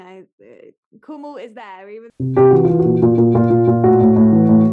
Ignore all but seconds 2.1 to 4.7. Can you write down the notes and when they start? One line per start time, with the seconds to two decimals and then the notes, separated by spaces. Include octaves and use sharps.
2.20 C3
2.37 C3 G4
2.51 E3 F#4
2.64 F4
2.70 E3
2.79 F#4
2.85 A#2
3.02 A#2
3.18 A#2
3.35 A#2 F4
3.50 A#2
3.67 A#2
3.84 A2 F#4
4.01 A2
4.16 A2
4.32 E3
4.49 A2